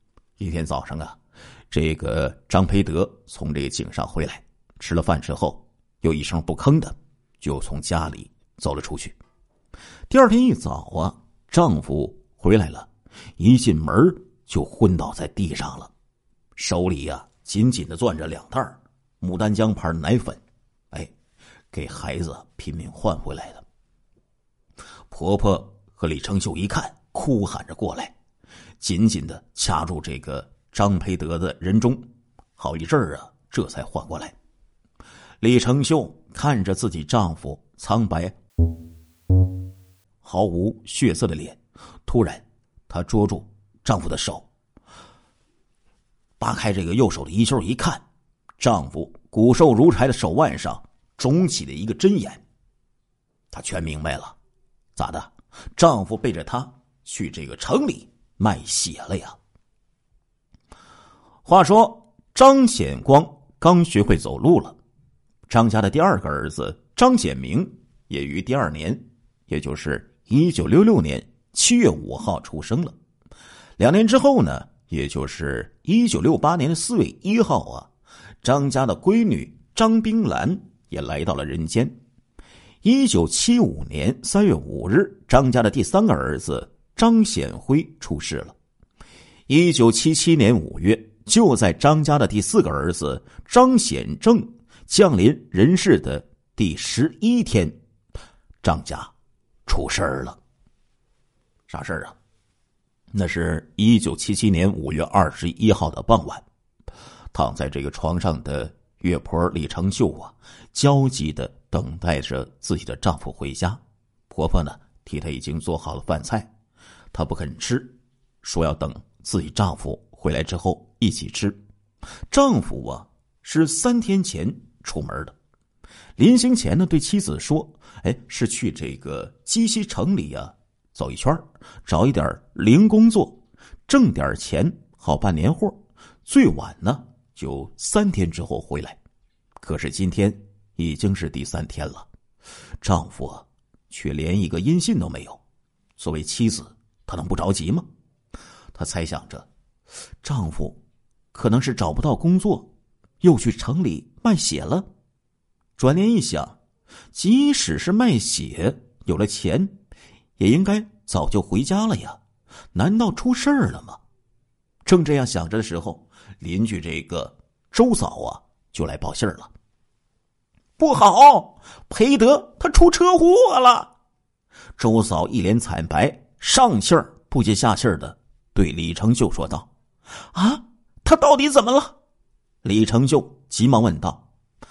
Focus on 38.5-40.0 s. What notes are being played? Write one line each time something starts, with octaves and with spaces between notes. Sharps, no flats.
E2
F#2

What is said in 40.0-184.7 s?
毫无血色的脸，突然，她捉住丈夫的手，扒开这个右手的衣袖一看，丈夫骨瘦如柴的手腕上肿起了一个针眼。她全明白了，咋的？丈夫背着她去这个城里卖血了呀？话说。张显光刚学会走路了，张家的第二个儿子张显明也于第二年，也就是一九六六年七月五号出生了。两年之后呢，也就是一九六八年的四月一号啊，张家的闺女张冰兰也来到了人间。一九七五年三月五日，张家的第三个儿子张显辉出世了。一九七七年五月，就在张家的第四个儿子张显正降临人世的第十一天，张家出事儿了。啥事儿啊？那是一九七七年五月二十一号的傍晚，躺在这个床上的月婆李成秀啊，焦急的等待着自己的丈夫回家。婆婆呢，替她已经做好了饭菜，她不肯吃，说要等自己丈夫回来之后一起吃。丈夫啊，是三天前出门的，临行前呢，对妻子说：“哎，是去这个鸡西城里呀。”走一圈找一点零工作，挣点钱，好办年货。最晚呢，就三天之后回来。可是今天已经是第三天了，丈夫啊却连一个音信都没有。作为妻子，她能不着急吗？她猜想着，丈夫可能是找不到工作，又去城里卖血了。转念一想，即使是卖血，有了钱。也应该早就回家了呀，难道出事儿了吗？正这样想着的时候，邻居这个周嫂啊就来报信了。不好，裴德他出车祸了。周嫂一脸惨白，上气儿不接下气儿的对李成秀说道：“啊，他到底怎么了？”李成秀急忙问道